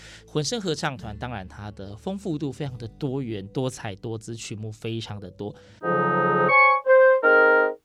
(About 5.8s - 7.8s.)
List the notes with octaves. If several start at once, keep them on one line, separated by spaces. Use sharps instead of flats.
F2 G#2 C#3 F3 F#3 D#4
C5 C#5 G#5 C#6
C5
C4 D#4 G#4 A#4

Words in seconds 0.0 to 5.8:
混声合唱团当然它的丰富度非常的多元、多彩多姿，曲目非常的多。